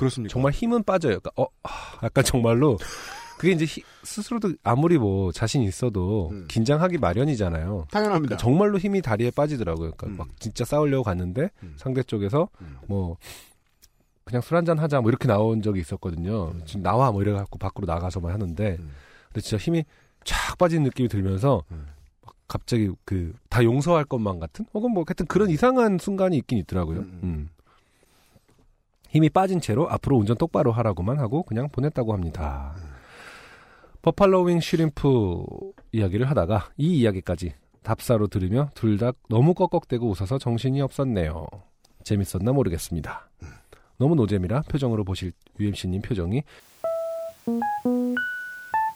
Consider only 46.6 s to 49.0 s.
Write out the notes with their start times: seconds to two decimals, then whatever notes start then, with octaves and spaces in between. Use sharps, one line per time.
46.84 E5
47.47 A#3
47.62 G#5
47.85 B3
48.17 F#6
48.74 A5